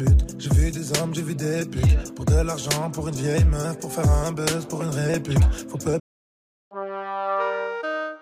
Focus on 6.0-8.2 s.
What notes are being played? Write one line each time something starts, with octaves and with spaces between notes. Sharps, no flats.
G3
A#4
D#4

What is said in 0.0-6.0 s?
but. J'ai vu des hommes, j'ai vu des putes. Pour de l'argent, pour une vieille meuf, pour faire un buzz, pour une réplique. Faut peu